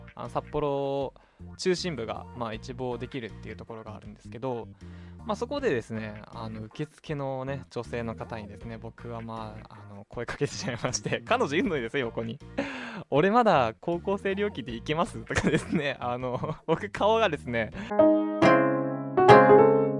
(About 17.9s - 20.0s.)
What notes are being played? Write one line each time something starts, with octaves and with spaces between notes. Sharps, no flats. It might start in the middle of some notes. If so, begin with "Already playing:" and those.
Already playing: G#3
D#4
C#3 G#3 C4 E4
F#4
C#3 G#3 C4 G#4
G#4
A4